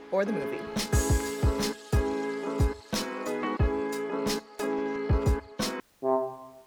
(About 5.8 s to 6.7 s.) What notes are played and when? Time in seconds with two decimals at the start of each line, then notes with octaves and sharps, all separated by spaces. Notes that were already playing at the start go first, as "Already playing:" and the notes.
6.03 C3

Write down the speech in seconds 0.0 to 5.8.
or the movie?